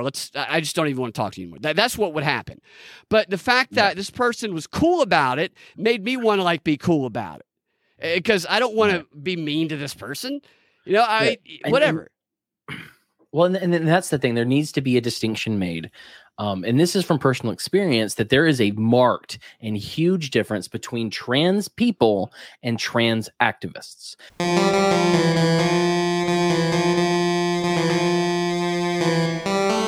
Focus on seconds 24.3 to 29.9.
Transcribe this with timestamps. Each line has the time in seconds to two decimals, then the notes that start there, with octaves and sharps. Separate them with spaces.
24.40 F3
24.57 G3
24.73 G3
24.91 F3
25.13 E3
25.36 E3
25.59 F3
26.27 F3
26.50 E3
26.72 F3
26.96 F3
27.64 F3
27.77 E3
27.90 F3
29.01 E3
29.46 G3
29.70 A3